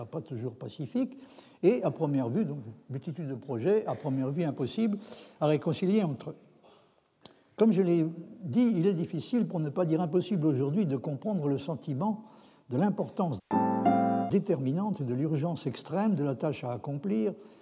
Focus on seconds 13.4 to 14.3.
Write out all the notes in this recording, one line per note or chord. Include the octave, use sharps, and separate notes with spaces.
A2 G3 C4 A5
A2 G3 C4 F5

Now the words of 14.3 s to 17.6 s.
déterminante et de l'urgence extrême de la tâche à accomplir,